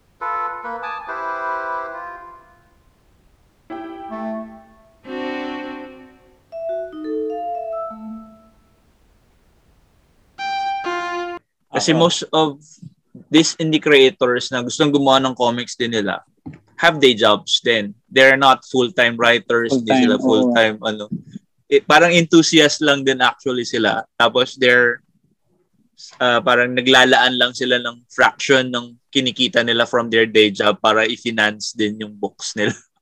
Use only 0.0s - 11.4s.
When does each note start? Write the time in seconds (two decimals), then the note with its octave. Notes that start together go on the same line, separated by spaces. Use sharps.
0.21 F4 A4 B4
0.64 A#3 B4
0.83 G#5 A5 D6 D#6
1.08 E4 G4 B4 C5
1.93 F4
3.70 E4 G4 G5
4.11 A3
5.06 C4 D4 F#4
6.52 E5
6.69 F#4
6.93 D#4
7.04 A4
7.30 F5
7.55 E5
7.73 E6
7.90 A3
10.38 G5
10.84 F4